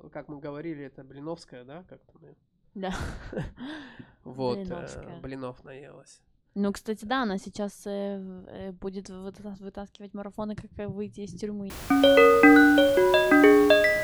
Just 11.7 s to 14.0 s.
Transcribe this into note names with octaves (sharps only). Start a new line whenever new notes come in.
C#4
C#5
A#4
D4
F#6
C#5
F#4
D#5
D4
G#4
D#5
B6